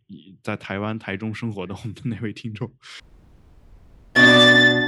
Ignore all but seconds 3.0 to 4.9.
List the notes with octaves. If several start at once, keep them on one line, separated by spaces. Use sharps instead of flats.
B2 D4 A6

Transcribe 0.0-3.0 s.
在台湾台中生活的我们的那位听众，